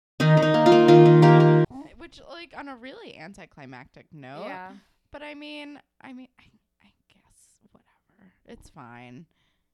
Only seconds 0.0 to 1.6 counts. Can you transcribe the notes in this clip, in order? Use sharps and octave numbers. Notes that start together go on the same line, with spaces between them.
D#3 D#4
D#3
D#4
A#3
F4
A#3
D#3 F4
D#3
A#3 G4
A#3